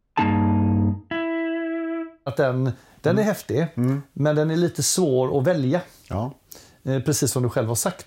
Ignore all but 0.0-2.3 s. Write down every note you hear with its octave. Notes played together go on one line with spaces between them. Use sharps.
G2 F3 A#3 D#4 G#4 A5
E4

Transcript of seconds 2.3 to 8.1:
att den, den är häftig. Men den är lite svår att välja. Ja. Eh, Precis som du själv har sagt.